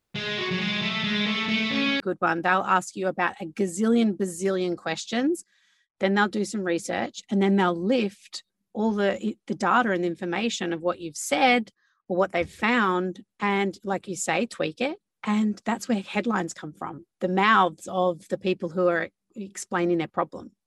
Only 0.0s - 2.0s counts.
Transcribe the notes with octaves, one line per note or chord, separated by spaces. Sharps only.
G#3
F#3
F#3
G#3
A3
G#3
A3
A3
C#4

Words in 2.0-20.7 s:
good one, they'll ask you about a gazillion, bazillion questions. Then they'll do some research and then they'll lift all the the data and the information of what you've said or what they've found and like you say tweak it and that's where headlines come from the mouths of the people who are explaining their problem